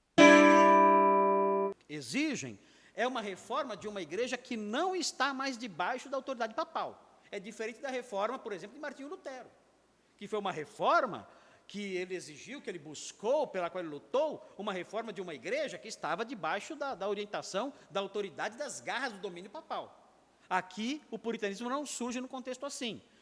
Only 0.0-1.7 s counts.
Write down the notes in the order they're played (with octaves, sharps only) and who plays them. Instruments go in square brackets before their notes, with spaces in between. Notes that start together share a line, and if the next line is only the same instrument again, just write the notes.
[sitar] G3 D4 E4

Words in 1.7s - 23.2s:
exigem é uma reforma de uma igreja que não está mais debaixo da autoridade papal. É diferente da reforma, por exemplo, de Martinho Lutero, que foi uma reforma que ele exigiu, que ele buscou, pela qual ele lutou, uma reforma de uma igreja que estava debaixo da, da orientação, da autoridade, das garras do domínio papal. Aqui, o puritanismo não surge no contexto assim.